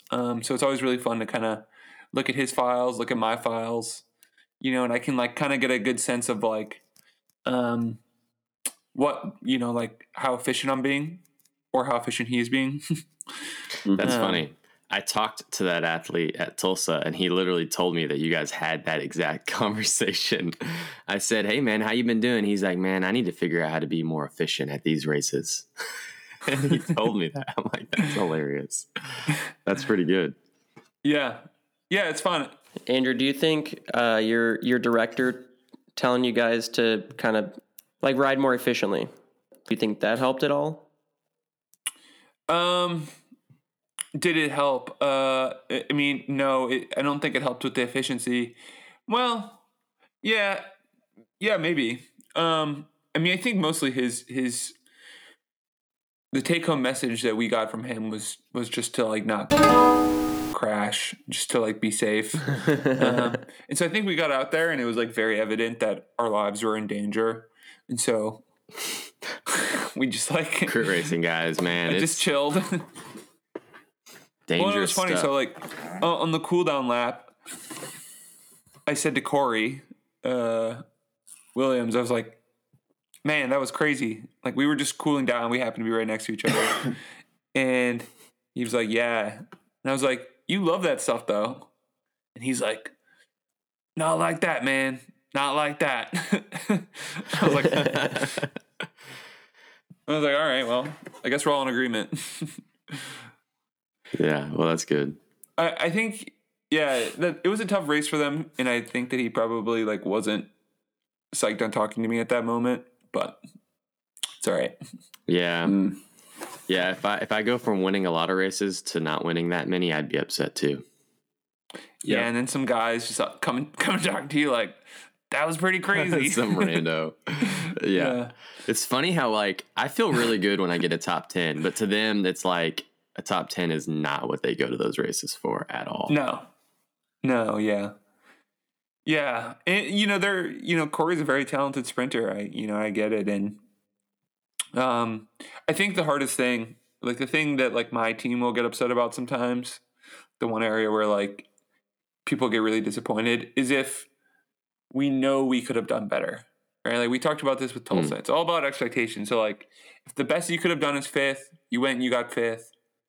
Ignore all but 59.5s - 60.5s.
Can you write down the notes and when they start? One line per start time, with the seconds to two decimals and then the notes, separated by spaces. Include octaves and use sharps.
59.51 D4
59.57 D#4
59.63 G#4
59.69 B3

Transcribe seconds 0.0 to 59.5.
Um, so it's always really fun to kind of look at his files, look at my files, you know, and I can like kind of get a good sense of like um what, you know, like how efficient I'm being or how efficient he is being. That's Um, funny. I talked to that athlete at Tulsa, and he literally told me that you guys had that exact conversation. I said, "Hey, man, how you been doing?" He's like, "Man, I need to figure out how to be more efficient at these races." and he told me that. I'm like, "That's hilarious. That's pretty good." yeah. Yeah, it's fun. Andrew, do you think uh, your your director telling you guys to kind of like ride more efficiently? Do you think that helped at all? Um, did it help? Uh, I mean, no, it, I don't think it helped with the efficiency. Well, yeah, yeah, maybe. Um, I mean, I think mostly his his the take home message that we got from him was was just to like not